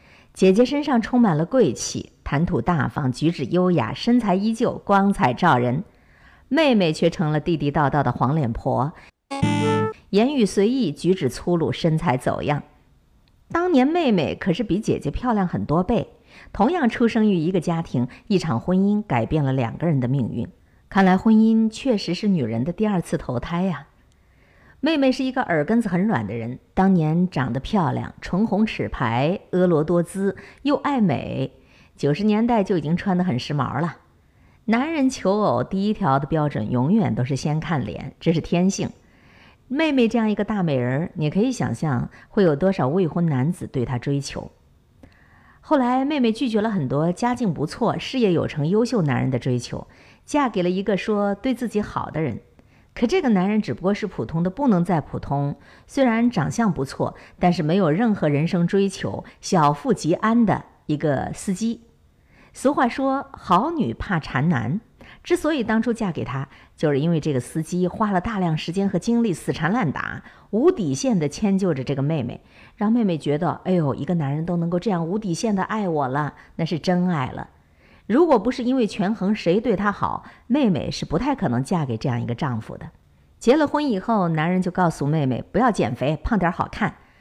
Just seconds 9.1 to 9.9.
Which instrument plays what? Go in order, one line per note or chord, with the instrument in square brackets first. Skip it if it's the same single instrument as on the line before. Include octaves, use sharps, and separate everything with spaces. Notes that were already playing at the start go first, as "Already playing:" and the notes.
[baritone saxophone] C#4
[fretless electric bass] A2 E3 G#3 [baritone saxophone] D4
[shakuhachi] A4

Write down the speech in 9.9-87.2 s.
言语随意，举止粗鲁，身材走样。当年妹妹可是比姐姐漂亮很多倍。同样出生于一个家庭，一场婚姻改变了两个人的命运。看来婚姻确实是女人的第二次投胎呀。妹妹是一个耳根子很软的人，当年长得漂亮，唇红齿白，婀娜多姿，又爱美。九十年代就已经穿得很时髦了。男人求偶第一条的标准永远都是先看脸，这是天性。妹妹这样一个大美人，你可以想象会有多少未婚男子对她追求。后来，妹妹拒绝了很多家境不错、事业有成、优秀男人的追求，嫁给了一个说对自己好的人。可这个男人只不过是普通的不能再普通，虽然长相不错，但是没有任何人生追求，小富即安的一个司机。俗话说“好女怕缠男”，之所以当初嫁给他，就是因为这个司机花了大量时间和精力死缠烂打，无底线的迁就着这个妹妹，让妹妹觉得，哎呦，一个男人都能够这样无底线的爱我了，那是真爱了。如果不是因为权衡谁对她好，妹妹是不太可能嫁给这样一个丈夫的。结了婚以后，男人就告诉妹妹不要减肥，胖点好看。